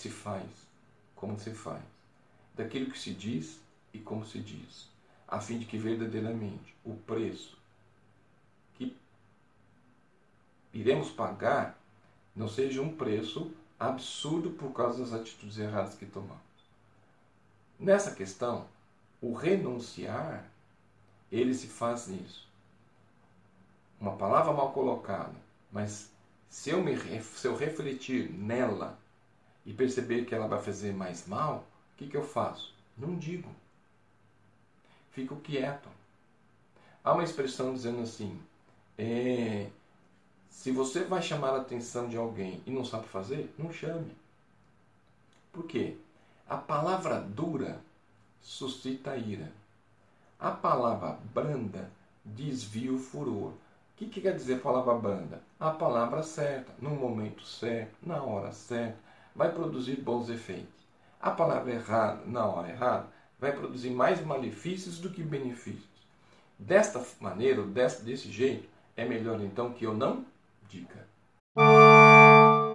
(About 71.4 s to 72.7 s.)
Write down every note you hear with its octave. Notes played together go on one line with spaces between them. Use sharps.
D3 A3 D6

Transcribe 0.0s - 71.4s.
se faz, como se faz, daquilo que se diz e como se diz, a fim de que verdadeiramente o preço que iremos pagar não seja um preço absurdo por causa das atitudes erradas que tomamos. Nessa questão, o renunciar, ele se faz nisso. Uma palavra mal colocada, mas se eu, me, se eu refletir nela e perceber que ela vai fazer mais mal, o que, que eu faço? Não digo. Fico quieto. Há uma expressão dizendo assim: é, se você vai chamar a atenção de alguém e não sabe fazer, não chame. Por quê? A palavra dura suscita ira. A palavra branda desvia o furor. O que, que quer dizer palavra branda? A palavra certa, no momento certo, na hora certa, vai produzir bons efeitos. A palavra errada, na hora errada, vai produzir mais malefícios do que benefícios. Desta maneira, desse, desse jeito, é melhor então que eu não diga,